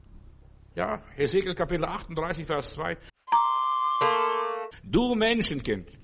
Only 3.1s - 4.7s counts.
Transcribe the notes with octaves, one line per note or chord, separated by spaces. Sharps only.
A#5 C6 D6
A3 A#3